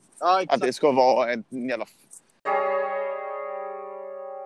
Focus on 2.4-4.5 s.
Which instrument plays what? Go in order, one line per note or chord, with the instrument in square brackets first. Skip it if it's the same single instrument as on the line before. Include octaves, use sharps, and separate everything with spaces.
[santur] G3 G#4 C#5 D#5